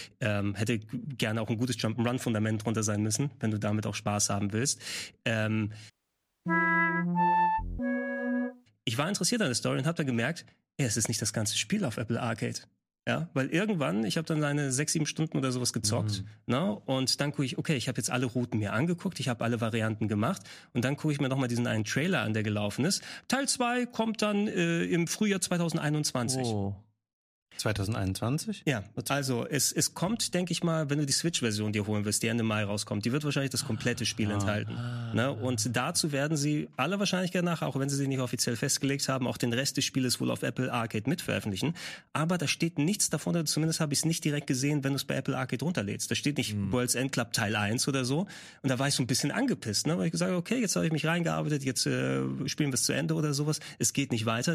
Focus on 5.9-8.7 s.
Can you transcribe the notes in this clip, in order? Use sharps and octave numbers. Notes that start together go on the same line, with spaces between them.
F3 E4
A5
F1
B3 C#5